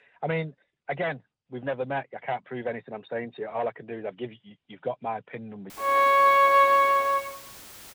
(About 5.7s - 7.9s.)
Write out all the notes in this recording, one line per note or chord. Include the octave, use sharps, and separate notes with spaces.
C#5